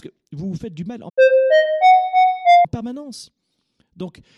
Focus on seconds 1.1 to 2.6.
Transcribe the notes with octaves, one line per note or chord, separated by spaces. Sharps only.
C5
D#5
F#5
F#5
F5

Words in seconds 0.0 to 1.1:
que vous vous faites du mal en